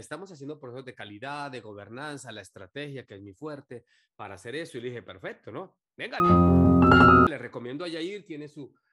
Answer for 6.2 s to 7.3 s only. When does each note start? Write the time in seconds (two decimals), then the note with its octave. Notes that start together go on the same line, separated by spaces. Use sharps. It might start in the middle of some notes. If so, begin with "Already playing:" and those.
Already playing: F3 D#6
6.29 F2
6.48 C3
6.64 F2
6.82 B2 E6
6.91 F6
7.00 B2 E6
7.08 D#6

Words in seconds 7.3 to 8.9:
le recomiendo a Yair, tiene su